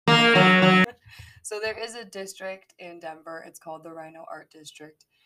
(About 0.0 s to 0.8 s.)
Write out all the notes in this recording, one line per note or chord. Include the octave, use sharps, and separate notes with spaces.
A#3
F#3
F#3